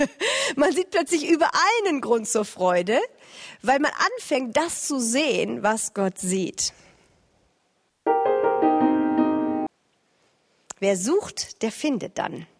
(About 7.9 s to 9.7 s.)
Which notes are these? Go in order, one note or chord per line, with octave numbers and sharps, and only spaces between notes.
G4 A#4
G#4 C5
G4 A#4
D#4 G4
C4 D#4
C4 D#4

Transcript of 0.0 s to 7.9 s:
man sieht plötzlich überall einen Grund zur Freude, weil man anfängt, das zu sehen, was Gott sieht.